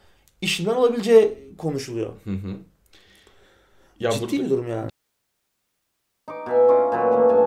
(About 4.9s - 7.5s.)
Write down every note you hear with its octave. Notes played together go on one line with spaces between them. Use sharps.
D#4 D6
B2 E5 G#5
C#4 D#4 F4 D5
A#2 F#3 B4
E3 A3 A#3
G2 G#5 A5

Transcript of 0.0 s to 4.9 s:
işinden olabileceği konuşuluyor. Hı hı. Ya Ciddi burada- bir durum yani.